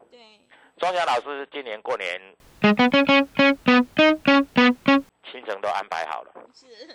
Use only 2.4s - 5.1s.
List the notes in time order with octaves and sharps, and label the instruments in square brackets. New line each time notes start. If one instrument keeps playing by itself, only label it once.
[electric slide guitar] G#3
B3
C#4
C#4
C#4
B3
D#4
C#4
B3
C#4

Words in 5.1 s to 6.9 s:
行程都安排好了，是，